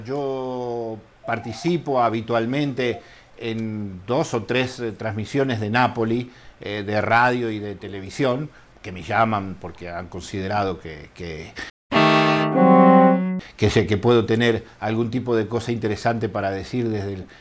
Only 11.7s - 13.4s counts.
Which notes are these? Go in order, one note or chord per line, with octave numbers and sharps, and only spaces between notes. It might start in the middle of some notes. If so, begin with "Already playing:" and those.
D#3 A3 G4
F#3 G3 C4 F#4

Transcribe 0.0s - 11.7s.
Yo participo habitualmente en dos o tres eh, transmisiones de Napoli, eh, de radio y de televisión, que me llaman porque han considerado que, que,